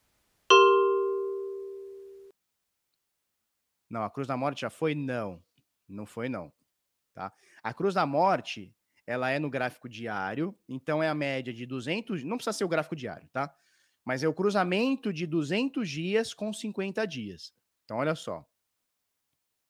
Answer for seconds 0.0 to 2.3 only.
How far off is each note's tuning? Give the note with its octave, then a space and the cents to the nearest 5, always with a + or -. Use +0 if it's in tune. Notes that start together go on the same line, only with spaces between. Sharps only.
G4 +0 A#4 +0 C6 +0